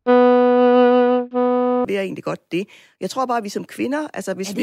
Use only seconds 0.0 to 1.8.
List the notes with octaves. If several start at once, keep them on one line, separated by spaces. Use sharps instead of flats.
B3
B3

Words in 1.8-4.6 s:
vil jeg egentlig godt det. Jeg tror bare, at vi som kvinder... Altså, hvis er det vi...